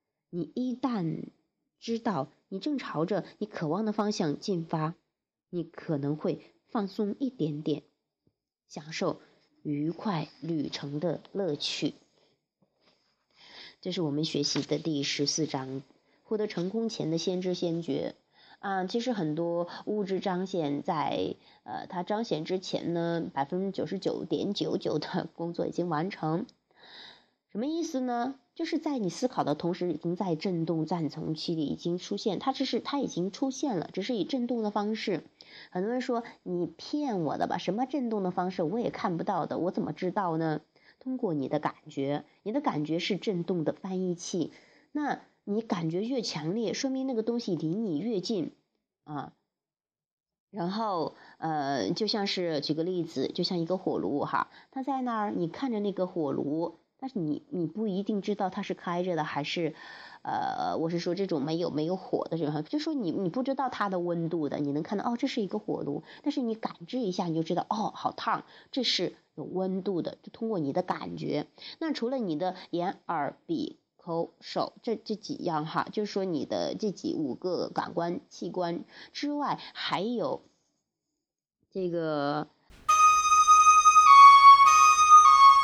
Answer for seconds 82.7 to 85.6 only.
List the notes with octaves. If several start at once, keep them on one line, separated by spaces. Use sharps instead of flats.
D#6
C#6
D#6
C#6